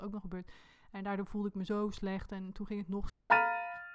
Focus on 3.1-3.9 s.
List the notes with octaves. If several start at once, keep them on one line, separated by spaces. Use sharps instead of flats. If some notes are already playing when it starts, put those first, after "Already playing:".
F5 A#5 B5 F6 A6 D#7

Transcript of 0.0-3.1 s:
ook nog gebeurd. En daardoor voelde ik me zo slecht en toen ging het nog